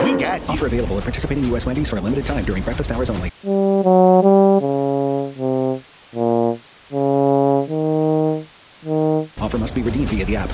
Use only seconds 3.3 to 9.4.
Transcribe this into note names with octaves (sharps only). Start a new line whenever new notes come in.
G3
F#3
G3
C#3
C3
A#2
C#3
D#3
D#3